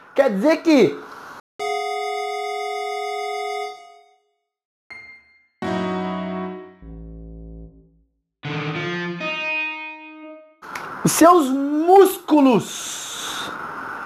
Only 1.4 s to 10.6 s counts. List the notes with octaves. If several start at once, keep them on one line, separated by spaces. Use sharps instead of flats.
G#4 F5 F#5
C7
F#2 D#4 E4 F#4
A1
D3 D#3
F3
D#4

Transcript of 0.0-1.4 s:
Quer dizer que